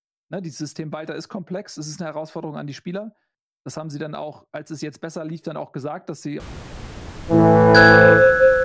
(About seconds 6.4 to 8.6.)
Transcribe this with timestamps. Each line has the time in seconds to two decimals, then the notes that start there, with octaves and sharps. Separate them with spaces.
7.31 A2 E3
7.75 C5 E6 F#6 G#6